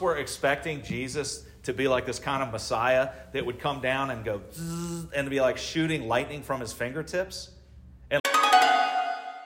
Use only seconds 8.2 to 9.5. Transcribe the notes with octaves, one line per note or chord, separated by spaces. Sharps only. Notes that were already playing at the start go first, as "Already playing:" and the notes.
C#5
D#6
G#5
F#5
F5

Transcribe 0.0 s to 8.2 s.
were expecting Jesus to be like this kind of Messiah that would come down and go and be like shooting lightning from his fingertips and